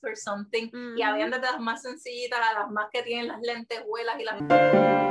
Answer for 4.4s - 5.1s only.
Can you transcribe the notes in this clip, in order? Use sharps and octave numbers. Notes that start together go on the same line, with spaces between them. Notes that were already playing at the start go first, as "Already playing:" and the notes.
Already playing: D3
D4 C5 F5
G3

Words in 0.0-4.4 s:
or something. Y habían desde las más sencillitas a las más que tienen las lentejuelas y las